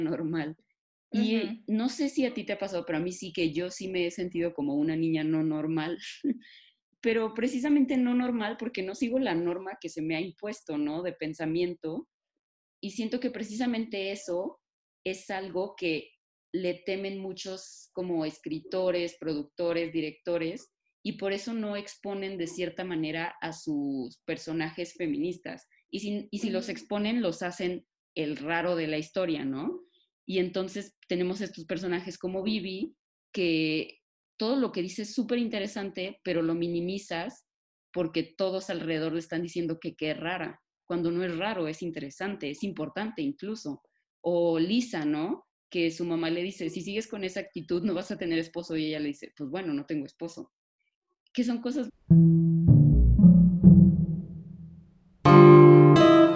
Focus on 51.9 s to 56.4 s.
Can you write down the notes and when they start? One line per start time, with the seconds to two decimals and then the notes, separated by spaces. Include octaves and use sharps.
52.10 E3
52.68 A#2 D3
52.92 A#1
53.19 F3 G#3
53.64 E1 D#3 E3 F#3
55.25 D3 F3 G3
55.96 E4 D#5